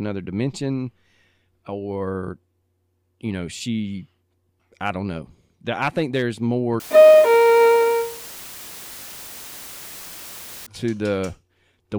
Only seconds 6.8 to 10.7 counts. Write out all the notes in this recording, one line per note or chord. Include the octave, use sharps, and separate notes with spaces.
D#5
A#4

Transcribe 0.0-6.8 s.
another dimension, or you know, she. I don't know. The- I think there's more